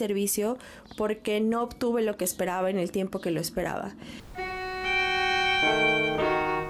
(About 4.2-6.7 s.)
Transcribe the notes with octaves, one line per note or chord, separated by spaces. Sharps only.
F#4
G5
D#3 A3
D#3 D#4 F#4